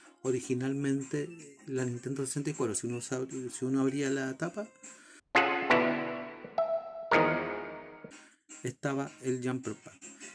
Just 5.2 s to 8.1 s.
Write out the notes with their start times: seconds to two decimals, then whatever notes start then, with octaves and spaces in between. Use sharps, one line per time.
5.35 C#4 F4 G#4 A4 F#5
5.70 B2 D3 B3 E4
6.58 E5
7.11 E2 D#3 F3 G#3 A#4